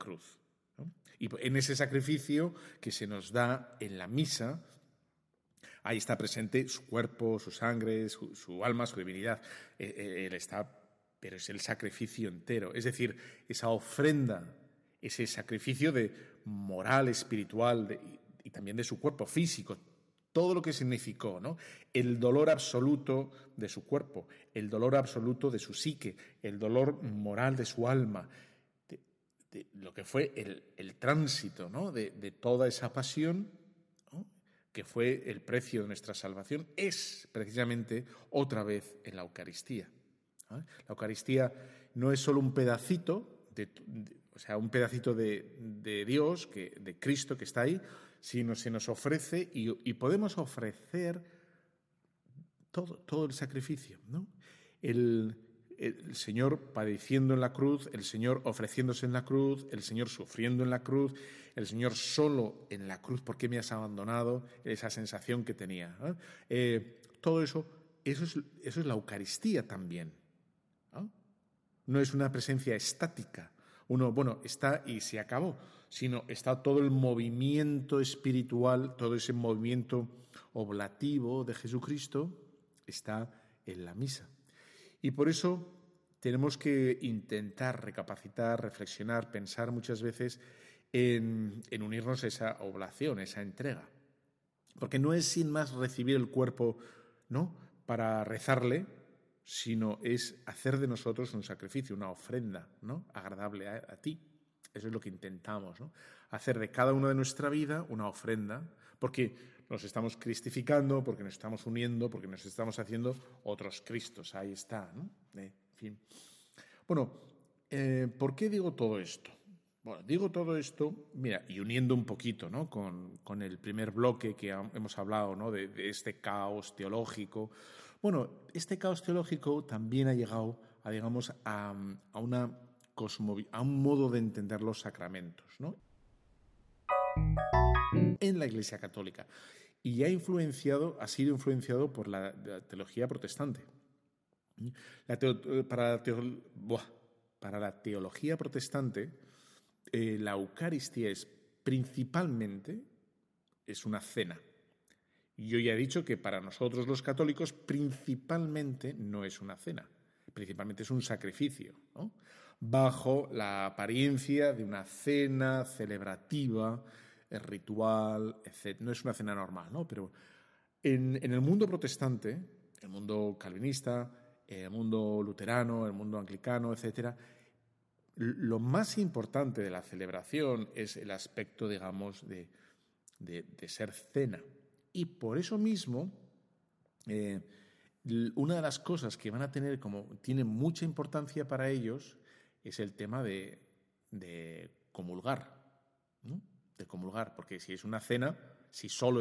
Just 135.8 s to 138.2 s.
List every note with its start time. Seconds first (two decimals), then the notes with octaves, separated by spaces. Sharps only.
136.89 C#5 D5 F#5 B5 D#6
137.17 A1 D#3
137.37 D5 D#5 F#5 G#6
137.53 B1 F#4 E5 A5 B5 A6
137.74 B5 C#6 D#6 G#6 A#6
137.93 A#2 D#3 F3 F#3 D4